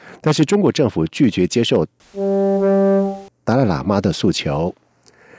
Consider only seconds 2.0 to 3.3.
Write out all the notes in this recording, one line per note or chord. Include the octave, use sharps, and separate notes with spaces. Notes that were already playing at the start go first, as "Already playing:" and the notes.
G3
G3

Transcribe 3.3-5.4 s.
达赖喇嘛的诉求。